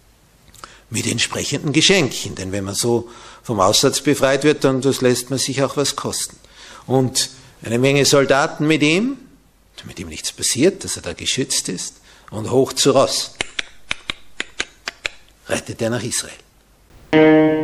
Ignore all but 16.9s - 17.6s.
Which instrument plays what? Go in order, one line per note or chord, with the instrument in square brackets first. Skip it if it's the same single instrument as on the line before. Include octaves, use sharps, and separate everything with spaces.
[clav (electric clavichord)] D#3